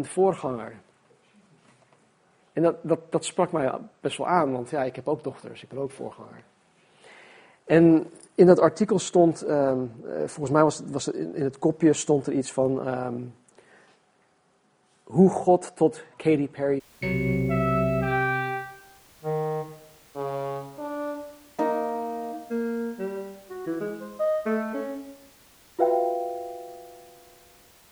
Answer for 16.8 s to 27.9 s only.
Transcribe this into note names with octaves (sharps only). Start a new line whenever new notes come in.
B1 C3 F#3 C#7
E5
G4
D#3
C#3
D4
A#3 D#4
A#3
G3
F#4
E3
G#3
C5
D#5
A3
C#4
F4 F#4 B4 E5 F5 G5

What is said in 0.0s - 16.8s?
voorganger. En dat, dat, dat sprak mij best wel aan, want ja, ik heb ook dochters, ik ben ook voorganger. En in dat artikel stond, um, volgens mij was, was in, het kopje stond er iets van um, hoe God tot Katy Perry